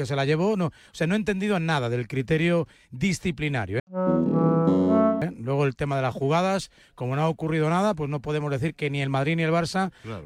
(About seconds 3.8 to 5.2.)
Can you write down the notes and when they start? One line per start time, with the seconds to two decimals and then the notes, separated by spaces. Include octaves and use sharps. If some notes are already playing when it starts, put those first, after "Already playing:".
3.90 F#3
4.07 E2
4.25 D#1 E3
4.67 F#2
4.86 A3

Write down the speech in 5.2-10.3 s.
¿eh? Luego el tema de las jugadas, como no ha ocurrido nada, pues no podemos decir que ni el Madrid ni el Barça Claro.